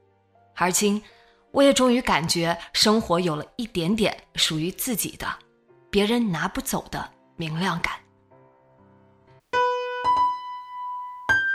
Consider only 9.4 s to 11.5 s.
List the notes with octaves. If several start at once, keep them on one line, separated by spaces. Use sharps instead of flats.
B4
B5
B5
G6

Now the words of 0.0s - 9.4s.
而今，我也终于感觉生活有了一点点属于自己的、别人拿不走的明亮感。